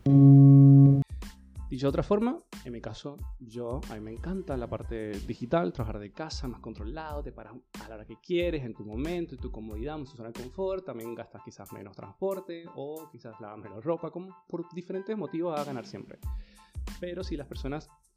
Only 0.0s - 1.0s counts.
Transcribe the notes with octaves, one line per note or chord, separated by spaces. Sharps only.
C#3